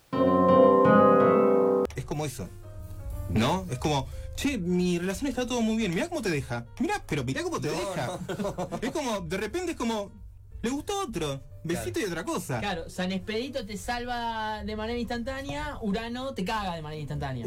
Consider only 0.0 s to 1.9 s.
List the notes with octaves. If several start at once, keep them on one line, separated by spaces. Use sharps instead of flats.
F#2 C4
G2 C4
G2 G#3
A3